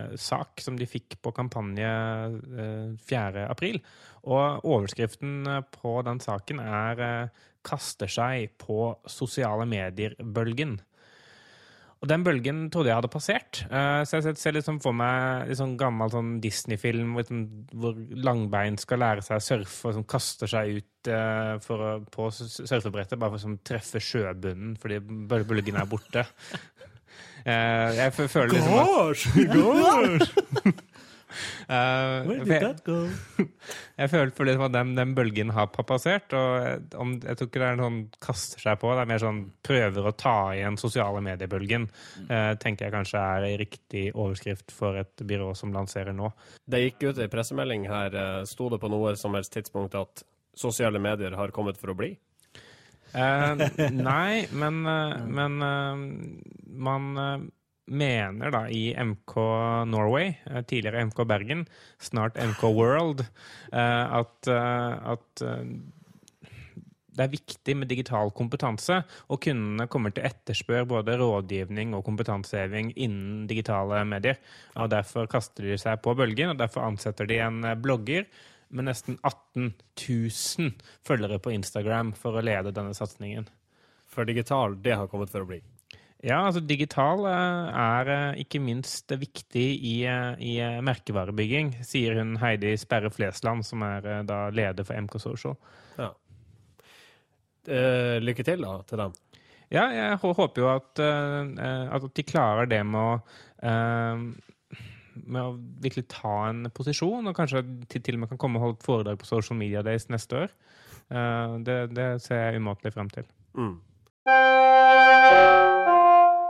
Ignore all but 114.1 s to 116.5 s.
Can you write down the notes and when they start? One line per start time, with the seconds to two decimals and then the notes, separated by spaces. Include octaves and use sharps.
114.27 C4 G5
115.30 F#3
115.86 F4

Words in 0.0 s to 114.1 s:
sak som de fikk på kampanje 4. april. Og overskriften på den saken er 'Kaster seg på sosiale medier-bølgen'. Og den bølgen trodde jeg hadde passert. Uh, så jeg ser liksom for meg en sånn gammel sånn Disney-film liksom, hvor, Langbein skal lære seg å surfe og sånn, kaster seg ut uh, for, på surfebrettet bare for å sånn, treffe sjøbunnen fordi bølgen er borte. uh, jeg føler liksom at Gosh! Uh, Where did that go? jeg føler for liksom at den, den, bølgen har passert. og om, Jeg tror ikke det er noen kaster seg på, det er mer sånn prøver å ta igjen sosiale mediebølgen. Uh, tenker jeg kanskje er en riktig overskrift for et byrå som lanserer nå. Det gikk ut i pressemelding her. Eh, sto det på noe som helst tidspunkt at sosiale medier har kommet for å bli? Uh, nei, men, men man mener da i MK Norway, eh, tidligere MK Bergen, snart MK World, eh, at, eh, at det er viktig med digital kompetanse, og kundene kommer til å etterspørre både rådgivning og kompetanseheving innen digitale medier. Og Derfor kaster de seg på bølgen, og derfor ansetter de en blogger med nesten 18 000 følgere på Instagram for å lede denne satsingen. For digital, det har kommet for å bli? Ja, altså digital eh, er eh, ikke minst viktig i, eh, i merkevarebygging, sier hun Heidi Sperre Flesland, som er da leder for MK Social. Ja. lykke til da, til dem. Ja, jeg håper jo at, at de klarer det med å med å virkelig ta en posisjon, og kanskje til, til og med kan komme og holde et foredrag på Social Media Days neste år. Det, det, ser jeg umåtelig frem til. Mm.